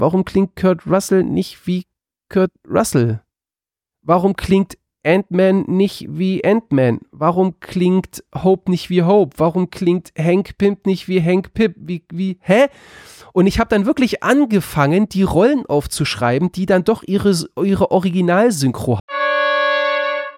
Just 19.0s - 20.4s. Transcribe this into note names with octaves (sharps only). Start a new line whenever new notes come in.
D4 C#5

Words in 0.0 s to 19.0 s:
Warum klingt Kurt Russell nicht wie Kurt Russell? Warum klingt Ant-Man nicht wie Ant-Man? Warum klingt Hope nicht wie Hope? Warum klingt Hank Pimp nicht wie Hank Pip? Wie, wie, hä? Und ich habe dann wirklich angefangen, die Rollen aufzuschreiben, die dann doch ihre, ihre Originalsynchro